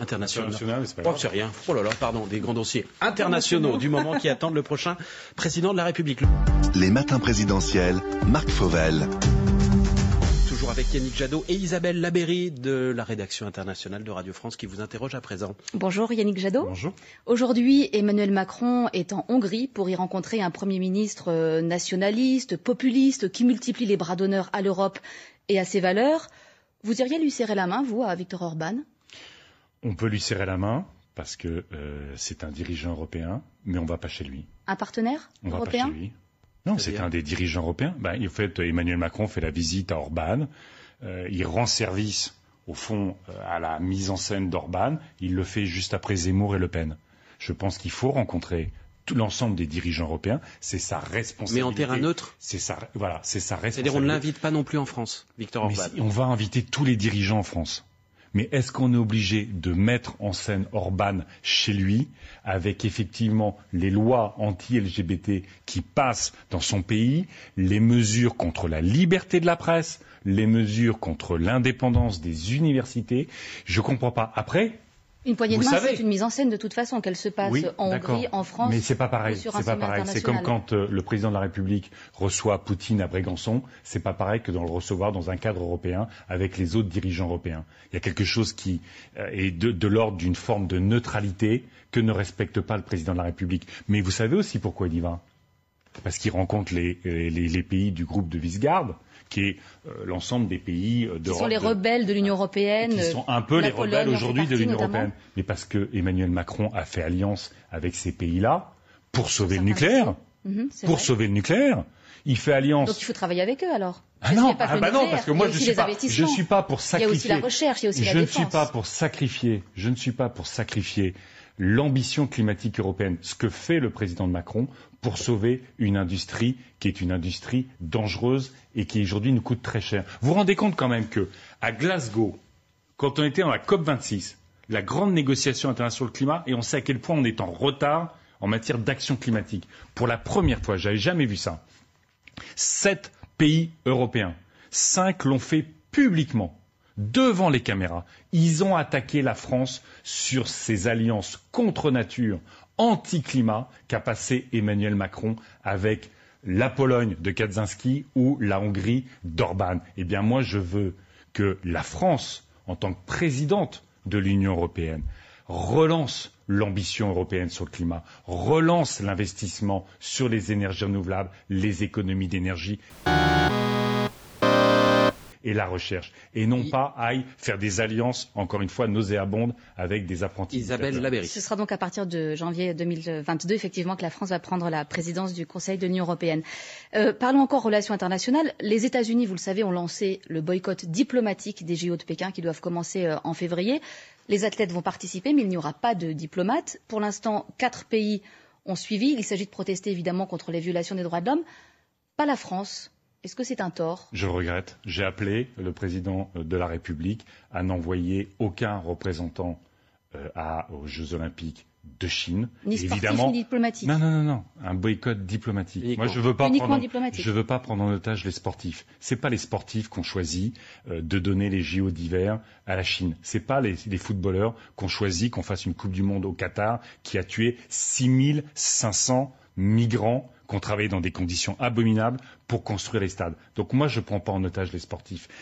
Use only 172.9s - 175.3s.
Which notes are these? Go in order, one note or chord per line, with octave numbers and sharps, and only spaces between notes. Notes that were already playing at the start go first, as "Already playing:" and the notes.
D#2 D3 F3 F#4 F#5 G#5
B2 G#3
A#2 G3 C4 D4 C5 D#5